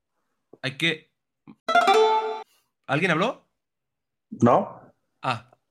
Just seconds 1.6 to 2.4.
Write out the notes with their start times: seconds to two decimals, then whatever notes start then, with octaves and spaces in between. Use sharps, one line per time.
1.68 E5
1.75 F5
1.81 E5
1.87 G4
1.94 A4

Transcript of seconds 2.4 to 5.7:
¿Alguien habló? No. Ah,